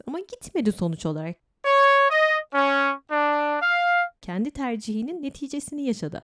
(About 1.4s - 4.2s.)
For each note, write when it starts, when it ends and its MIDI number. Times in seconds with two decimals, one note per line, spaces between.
1.64 2.07 73
2.09 2.37 75
2.54 2.93 61
3.10 3.56 62
3.60 4.03 77